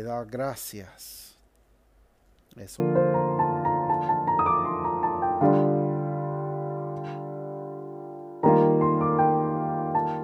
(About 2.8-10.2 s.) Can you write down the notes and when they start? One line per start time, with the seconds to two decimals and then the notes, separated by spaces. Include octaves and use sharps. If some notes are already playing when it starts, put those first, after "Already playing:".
Already playing: D3 F3 A#3 F4
2.95 C5
3.14 A#5
3.39 A5
3.65 A#5
3.89 A5
4.09 A5
4.27 A#5
4.39 D#6
4.46 D6
4.65 C6
4.84 A#5
5.03 A5
5.22 G5
5.41 D3 G3 D4 F4 F5
8.43 D#3 G3 A#3 F4 A#5
8.81 C6
9.01 D6
9.19 G5
9.95 A5